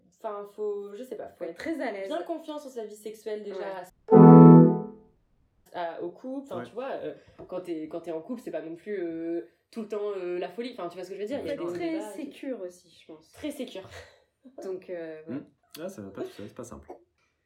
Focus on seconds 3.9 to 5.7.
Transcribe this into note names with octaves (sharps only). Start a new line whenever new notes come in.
E3 G#3 B3 F#4 A4